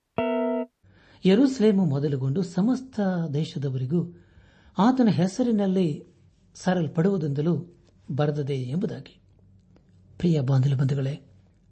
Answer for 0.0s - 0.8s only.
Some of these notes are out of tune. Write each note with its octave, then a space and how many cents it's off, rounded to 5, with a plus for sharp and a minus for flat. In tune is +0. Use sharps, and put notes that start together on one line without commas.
B3 +5 A#4 -15 E5 +0